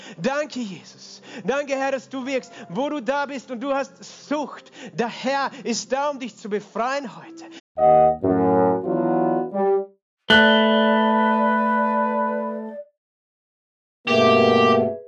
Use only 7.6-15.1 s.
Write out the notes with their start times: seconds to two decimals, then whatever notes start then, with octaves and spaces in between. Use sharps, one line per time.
7.77 D#2 D#5 F#5
8.21 F#2 A2
8.84 E3 F#3 B3 D4 F4 F#4
9.53 G3
10.30 A3 B4 D5 F#6
14.07 G2 B2 A3 A#3 G4 G#4 B4 E5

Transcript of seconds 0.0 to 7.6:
Danke, Jesus. Danke, Herr, dass du wirkst, wo du da bist und du hast Sucht. Der Herr ist da, um dich zu befreien heute.